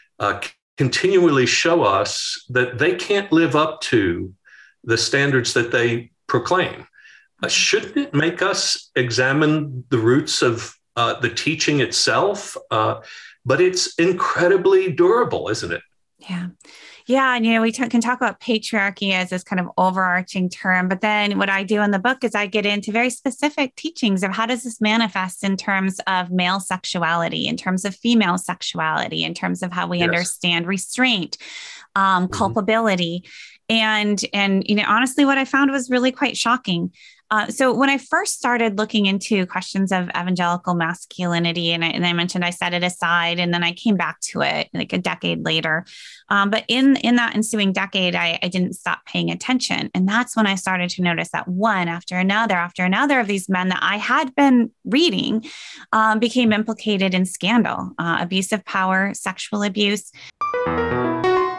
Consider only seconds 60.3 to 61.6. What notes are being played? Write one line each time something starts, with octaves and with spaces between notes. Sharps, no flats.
D6
B4
E2
A#4
B2
E4
F#4
C6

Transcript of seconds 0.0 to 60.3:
uh, continually show us that they can't live up to the standards that they proclaim. Uh, shouldn't it make us examine the roots of uh, the teaching itself? Uh, but it's incredibly durable, isn't it? Yeah. Yeah, and you know, we t- can talk about patriarchy as this kind of overarching term, but then what I do in the book is I get into very specific teachings of how does this manifest in terms of male sexuality, in terms of female sexuality, in terms of how we yes. understand restraint, um, mm-hmm. culpability, and and you know, honestly, what I found was really quite shocking. Uh, so when I first started looking into questions of evangelical masculinity, and I, and I, mentioned I set it aside, and then I came back to it like a decade later. Um, but in in that ensuing decade, I, I, didn't stop paying attention, and that's when I started to notice that one after another after another of these men that I had been reading um, became implicated in scandal, uh, abuse of power, sexual abuse,